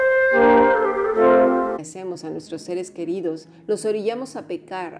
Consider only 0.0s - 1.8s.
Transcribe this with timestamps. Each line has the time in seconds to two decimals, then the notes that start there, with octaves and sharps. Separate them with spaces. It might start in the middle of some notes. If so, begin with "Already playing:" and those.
Already playing: C5
0.34 A#3 D4 G4 A#4
0.74 A4
0.85 G4
0.95 G4
1.05 A4
1.15 A3 C4 F4 A4 C5
1.29 A#4
1.43 G4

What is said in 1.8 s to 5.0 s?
hacemos a nuestros seres queridos los orillamos a pecar,